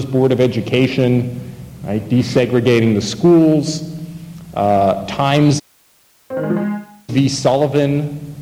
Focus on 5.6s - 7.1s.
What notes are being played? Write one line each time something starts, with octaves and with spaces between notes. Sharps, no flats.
C4
D#3
G#3
F3
G#3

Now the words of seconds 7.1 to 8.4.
v. Sullivan,